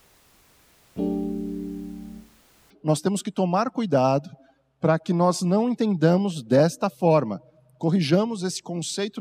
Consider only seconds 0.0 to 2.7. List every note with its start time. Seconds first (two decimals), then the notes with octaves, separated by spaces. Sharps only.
0.96 G#1 F#3 A3 D4 G4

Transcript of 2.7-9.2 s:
nós temos que tomar cuidado para que nós não entendamos desta forma. Corrijamos esse conceito